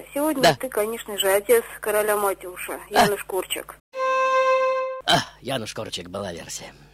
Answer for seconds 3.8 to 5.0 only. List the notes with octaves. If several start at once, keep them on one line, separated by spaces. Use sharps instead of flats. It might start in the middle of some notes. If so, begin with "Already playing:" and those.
C5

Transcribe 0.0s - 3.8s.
Да. Сегодня Да. ты, конечно же, отец короля Матюша, Януш Курчик.